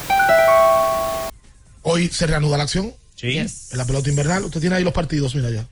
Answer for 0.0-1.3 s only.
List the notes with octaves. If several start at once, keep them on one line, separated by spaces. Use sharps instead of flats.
G5
F#6
E5
G5
C#6